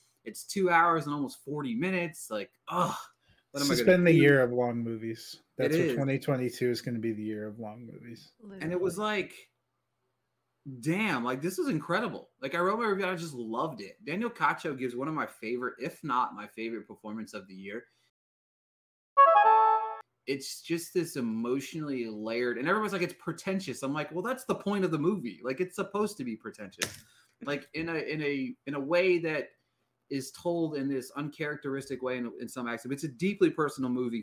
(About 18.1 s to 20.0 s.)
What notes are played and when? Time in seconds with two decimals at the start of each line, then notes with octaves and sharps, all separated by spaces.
19.18 C#5
19.26 E5
19.35 G#5
19.44 A4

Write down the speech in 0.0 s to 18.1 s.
It's two hours and almost forty minutes. Like, oh, what am I This has gonna been the do? year of long movies. That's It what is. 2022 is going to be the year of long movies. and it was like damn like this is incredible. Like i wrote my review i just loved it. Daniel cacho gives one of my favorite if not my favorite performance of the year.